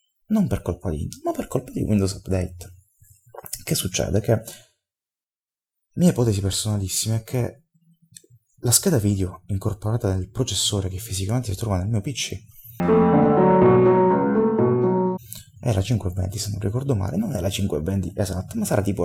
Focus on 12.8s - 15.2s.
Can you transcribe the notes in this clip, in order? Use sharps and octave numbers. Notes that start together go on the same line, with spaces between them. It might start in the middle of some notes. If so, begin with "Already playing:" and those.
Already playing: F2
A3
D3
F#3
B2
F#3
C#2
A3
B2
F#3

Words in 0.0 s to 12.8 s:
non per colpa di Intel, ma per colpa di Windows Update. Che succede? Che mia ipotesi personalissima è che la scheda video incorporata nel processore che fisicamente si trova nel mio PC